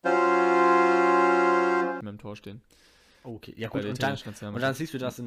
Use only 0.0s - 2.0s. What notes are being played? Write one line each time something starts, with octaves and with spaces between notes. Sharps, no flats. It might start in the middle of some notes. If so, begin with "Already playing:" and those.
F#3 C#4 F4 C5